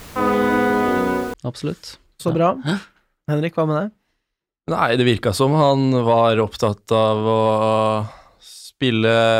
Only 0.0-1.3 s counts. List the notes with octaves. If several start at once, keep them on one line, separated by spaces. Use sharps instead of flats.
G#2 B3
G#2
F#2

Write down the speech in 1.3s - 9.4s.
Absolutt. Så bra. Henrik, hva med deg? Nei, det virka som han var opptatt av å spille